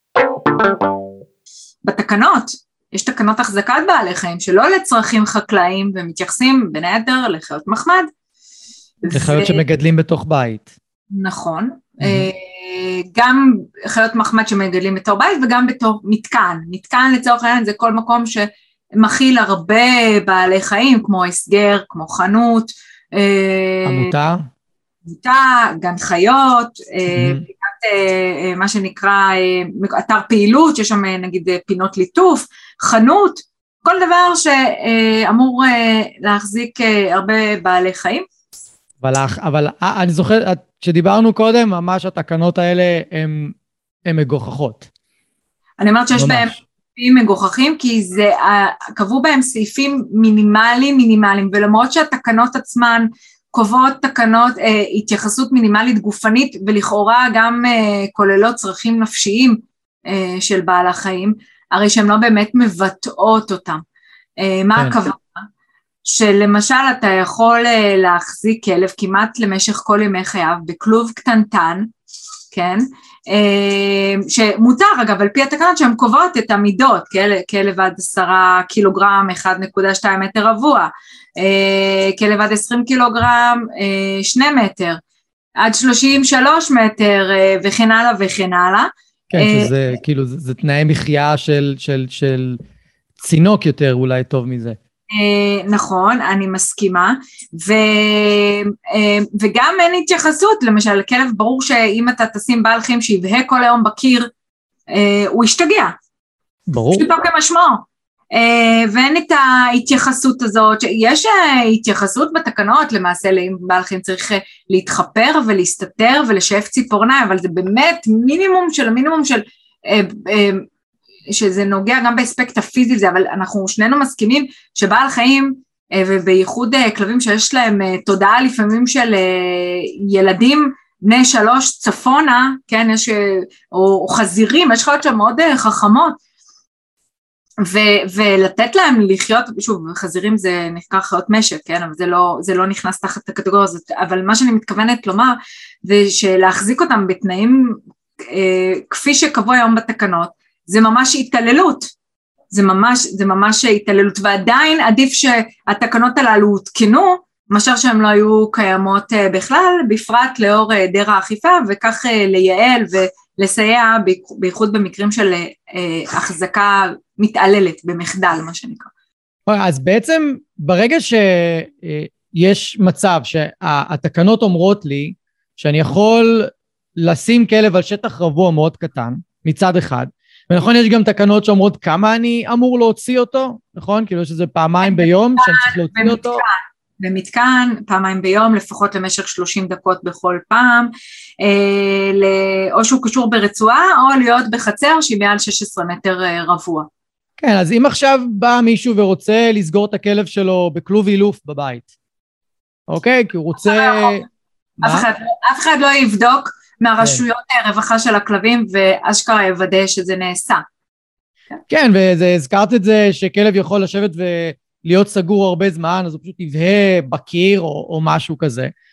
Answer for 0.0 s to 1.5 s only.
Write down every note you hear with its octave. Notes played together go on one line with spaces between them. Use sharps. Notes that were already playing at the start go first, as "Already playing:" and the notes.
C4 C#4 A4 B4 C5 F5
A#2 D3 D4
G3 A3
G2 D4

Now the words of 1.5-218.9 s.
בתקנות, יש תקנות החזקת בעלי חיים שלא לצרכים חקלאיים ומתייחסים בין היתר לחיות מחמד. לחיות ו... שמגדלים בתוך בית. נכון, mm-hmm. גם חיות מחמד שמגדלים בתור בית וגם בתור מתקן, מתקן לצורך העניין זה כל מקום שמכיל הרבה בעלי חיים כמו הסגר, כמו חנות, אה, עמותה? עמותה, גן חיות, אה, אה, מה שנקרא אתר פעילות, שיש שם נגיד פינות ליטוף, חנות, כל דבר שאמור להחזיק הרבה בעלי חיים. אבל, אבל אני זוכר, כשדיברנו קודם, ממש התקנות האלה הן מגוחכות. אני אומרת שיש בהם סעיפים מגוחכים כי זה, קבעו בהם סעיפים מינימליים מינימליים ולמרות שהתקנות עצמן קובעות תקנות אה, התייחסות מינימלית גופנית ולכאורה גם אה, כוללות צרכים נפשיים אה, של בעל החיים, הרי שהן לא באמת מבטאות אותם. אה, מה כן. הכוונה? שלמשל אתה יכול אה, להחזיק כלב כמעט למשך כל ימי חייו בכלוב קטנטן, כן? אה, שמותר אגב על פי התקנות שהן קובעות את המידות, כלב, עד עשרה קילוגרם 1.2 מטר רבוע, אה, כלב עד עשרים קילוגרם אה, שני מטר, עד שלושים שלוש מטר וכן הלאה וכן הלאה. כן, שזה כאילו, זה, זה תנאי מחיה של, של, של צינוק יותר אולי טוב מזה. אה, נכון, אני מסכימה, ו, אה, וגם אין התייחסות, למשל כלב ברור שאם אתה תשים בעל חיים שיבהה כל היום בקיר, אה, הוא ישתגע. ברור. פשוטו כמשמעו. ואין את ההתייחסות הזאת, יש התייחסות בתקנות למעשה לאם בעל חיים צריך להתחפר ולהסתתר ולשאף ציפורניים, אבל זה באמת מינימום של מינימום של שזה נוגע גם באספקט הפיזי הזה, אבל אנחנו שנינו מסכימים שבעל חיים, אה, ובייחוד אה, כלבים שיש להם אה, תודעה לפעמים של ילדים בני שלוש צפונה, כן, יש, או, או חזירים, יש חיות שהן מאוד חכמות, ו, ולתת להם לחיות, שוב, חזירים זה נחקר חיות משק, כן, אבל זה לא, זה לא נכנס תחת הקטגוריה הזאת, אבל מה שאני מתכוונת לומר זה שלהחזיק אותם בתנאים אה, כפי שקבוע היום בתקנות, זה ממש התעללות, זה ממש, זה ממש התעללות, ועדיין עדיף שהתקנות הללו הותקנו, מאשר שהן לא היו קיימות אה, בכלל, בפרט לאור היעדר האכיפה, וכך אה, לייעל ולסייע, בייחוד במקרים של החזקה מתעללת במחדל, מה שנקרא. אז בעצם ברגע שיש מצב שהתקנות אומרות לי שאני יכול לשים כלב על שטח רבוע מאוד קטן, מצד אחד, ונכון, יש גם תקנות שאומרות כמה אני אמור להוציא אותו, נכון? כאילו שזה פעמיים ביום שאני צריך להוציא במתקן, אותו. במתקן, פעמיים ביום, לפחות למשך 30 דקות בכל פעם, אה, או שהוא קשור ברצועה, או להיות בחצר שהיא מעל 16 מטר אה, רבוע. כן, אז אם עכשיו בא מישהו ורוצה לסגור את הכלב שלו בכלוב אילוף בבית, אוקיי? כי הוא רוצה... אף אחד, אף אחד לא יבדוק מהרשויות כן. הרווחה של הכלבים ואשכרה יוודא שזה נעשה. כן, והזכרת את זה שכלב יכול לשבת ולהיות סגור הרבה זמן, אז הוא פשוט יבהה בקיר או, או משהו כזה.